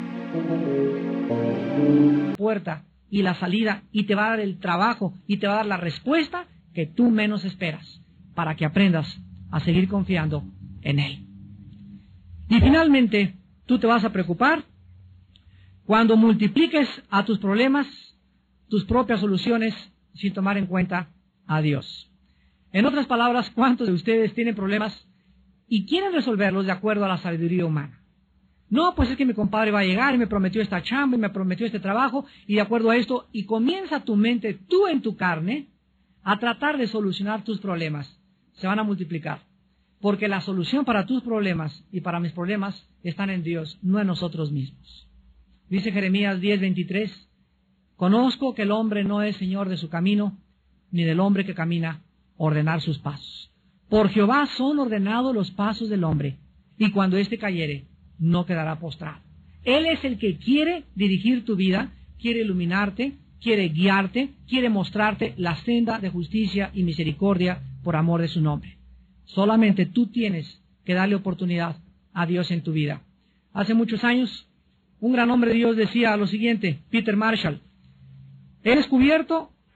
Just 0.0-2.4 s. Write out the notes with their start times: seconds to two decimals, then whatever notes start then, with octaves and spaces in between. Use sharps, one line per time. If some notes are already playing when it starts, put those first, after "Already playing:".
Already playing: F3 A#3 C#4
0.33 E3
0.49 E3
0.65 C#3
1.29 A#2 C#3 G3 C#4 E4 G4
1.77 D3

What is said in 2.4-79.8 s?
puerta y la salida y te va a dar el trabajo y te va a dar la respuesta que tú menos esperas para que aprendas a seguir confiando en Él. Y finalmente, tú te vas a preocupar cuando multipliques a tus problemas tus propias soluciones sin tomar en cuenta a Dios. En otras palabras, ¿cuántos de ustedes tienen problemas y quieren resolverlos de acuerdo a la sabiduría humana? No, pues es que mi compadre va a llegar y me prometió esta chamba y me prometió este trabajo y de acuerdo a esto, y comienza tu mente, tú en tu carne, a tratar de solucionar tus problemas. Se van a multiplicar. Porque la solución para tus problemas y para mis problemas están en Dios, no en nosotros mismos. Dice Jeremías 10:23, Conozco que el hombre no es señor de su camino, ni del hombre que camina ordenar sus pasos. Por Jehová son ordenados los pasos del hombre, y cuando éste cayere, no quedará postrado. Él es el que quiere dirigir tu vida, quiere iluminarte, quiere guiarte, quiere mostrarte la senda de justicia y misericordia por amor de su nombre. Solamente tú tienes que darle oportunidad a Dios en tu vida. Hace muchos años, un gran hombre de Dios decía lo siguiente, Peter Marshall, He descubierto